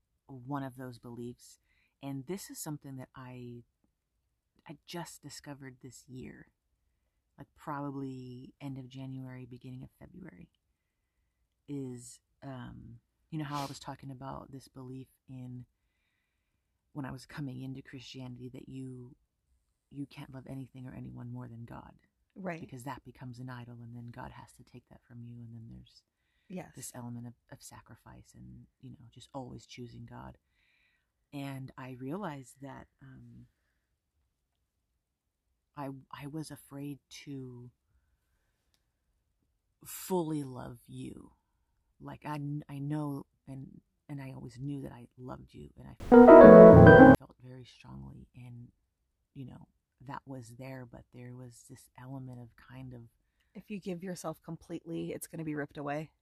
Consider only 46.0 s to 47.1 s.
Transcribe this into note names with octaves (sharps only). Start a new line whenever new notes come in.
B3 A#4
D#4 E4 F#4 A#4 D#5 E5
F3 A3 B4 C#5
F2 A#2 D#3 C4
D#3 B4 G6
C4 C#4